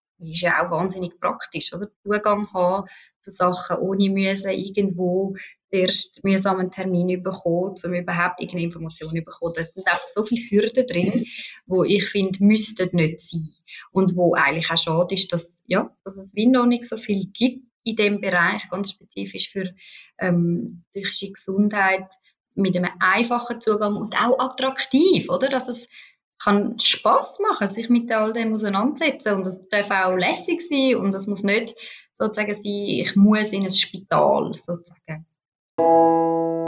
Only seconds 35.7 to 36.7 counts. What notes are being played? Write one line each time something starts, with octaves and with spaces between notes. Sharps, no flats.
E3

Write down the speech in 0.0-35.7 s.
ist ja auch wahnsinnig praktisch, oder? Zugang haben zu Sachen, ohne müssen irgendwo erst mühsam einen Termin bekommen, um überhaupt irgendeine Information zu bekommen. Da sind einfach so viele Hürden drin, wo ich finde, müssten nicht sein. Und wo eigentlich auch schade ist, dass, ja, dass es wie noch nicht so viel gibt in dem Bereich, ganz spezifisch für ähm, psychische Gesundheit, mit einem einfachen Zugang und auch attraktiv, oder? Dass es kann Spaß machen, sich mit all dem auseinandersetzen und es darf auch lässig sein und es muss nicht sozusagen sein, ich muss in ein Spital sozusagen.